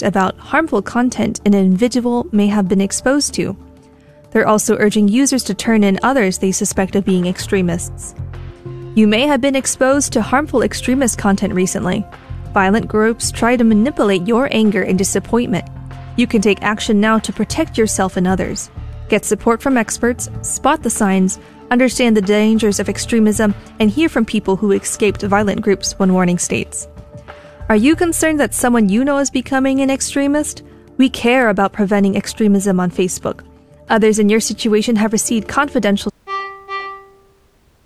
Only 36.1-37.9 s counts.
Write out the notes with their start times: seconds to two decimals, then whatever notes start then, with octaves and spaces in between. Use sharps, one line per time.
36.27 G4
36.68 G4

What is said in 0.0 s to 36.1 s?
about harmful content an individual may have been exposed to. They're also urging users to turn in others they suspect of being extremists. You may have been exposed to harmful extremist content recently. Violent groups try to manipulate your anger and disappointment. You can take action now to protect yourself and others. Get support from experts, spot the signs, understand the dangers of extremism, and hear from people who escaped violent groups when warning states. Are you concerned that someone you know is becoming an extremist? We care about preventing extremism on Facebook. Others in your situation have received confidential